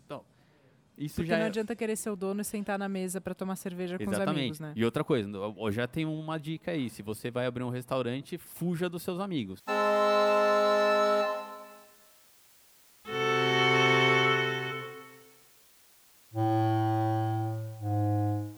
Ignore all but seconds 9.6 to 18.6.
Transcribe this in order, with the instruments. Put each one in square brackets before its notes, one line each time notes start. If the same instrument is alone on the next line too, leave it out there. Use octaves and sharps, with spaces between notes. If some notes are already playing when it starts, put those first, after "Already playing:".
[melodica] G#3 C4 A5 E6
[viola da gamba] C3 F#4 A4
[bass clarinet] A2
G#2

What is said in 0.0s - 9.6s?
Então, isso Porque já não é- adianta querer ser o dono e sentar na mesa pra tomar cerveja com os Exatamente. amigos, né? E outra coisa, eu já tenho uma dica aí. Se você vai abrir um restaurante, fuja dos seus amigos.